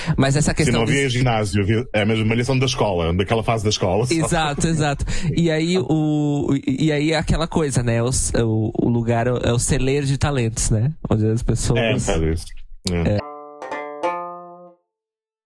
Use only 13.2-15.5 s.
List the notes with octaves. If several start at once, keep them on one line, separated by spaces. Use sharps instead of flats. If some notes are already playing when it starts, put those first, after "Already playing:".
Already playing: D3
C3
D3
F3